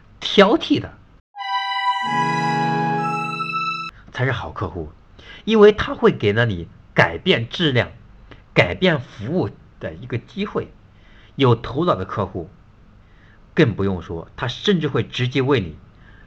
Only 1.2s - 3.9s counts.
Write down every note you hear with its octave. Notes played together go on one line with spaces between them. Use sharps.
G5 B5
C#3 E3 A#3 G#5
E6